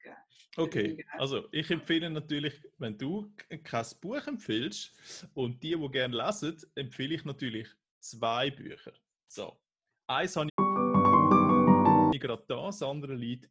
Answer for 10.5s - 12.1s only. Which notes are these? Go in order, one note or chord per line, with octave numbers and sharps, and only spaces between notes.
G3 C#6
B3 D6
G2 C#6
C#6
D#3 C6
G3 D6
B3 C#6
G2 A#5
D#3 A5